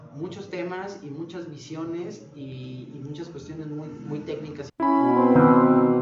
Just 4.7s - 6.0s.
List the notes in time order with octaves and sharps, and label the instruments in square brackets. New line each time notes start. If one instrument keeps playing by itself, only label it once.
[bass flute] C#4 [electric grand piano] E4 B5
[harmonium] B2
[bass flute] C4
[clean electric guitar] D#3 E3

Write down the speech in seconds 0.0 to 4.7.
muchos temas y muchas visiones y, y muchas cuestiones muy, muy técnicas